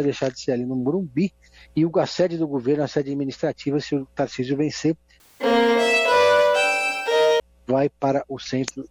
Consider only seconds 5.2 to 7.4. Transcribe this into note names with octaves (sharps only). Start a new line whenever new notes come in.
A#3 C4
E5
B4 D5
G5 E6
A#4 D#5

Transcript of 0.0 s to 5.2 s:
deixar de ser ali no Morumbi, e a sede do governo, a sede administrativa, se o Tarcísio vencer,